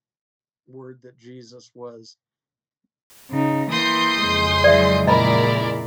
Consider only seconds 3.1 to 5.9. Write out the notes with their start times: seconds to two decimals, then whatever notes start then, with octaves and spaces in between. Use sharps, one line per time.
3.31 C#3 D#4
3.70 E3 A#3 C6 D#6 G6
4.17 F2 C#3 G#3
4.64 E3 F#3 D5 E5
5.07 A#2 E4 A#4 D5 D#5 A#5 B5